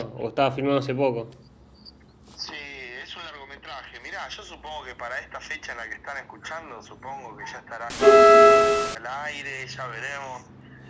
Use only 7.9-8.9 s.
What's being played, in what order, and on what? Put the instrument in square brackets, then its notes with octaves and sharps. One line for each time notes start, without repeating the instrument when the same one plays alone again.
[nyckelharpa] G#4 E5